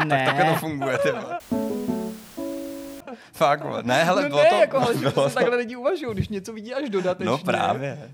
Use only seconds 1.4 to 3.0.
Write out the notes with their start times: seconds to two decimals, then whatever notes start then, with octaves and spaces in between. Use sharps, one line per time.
1.51 A3 C#4
1.69 G#3 B3
1.88 F#3 A3
2.37 C#4 E4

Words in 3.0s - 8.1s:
Fakt, vole. Ne, hele, no bylo ne, to, jako, ale bylo to... takhle lidi uvažují, když něco vidí až dodatečně. No právě.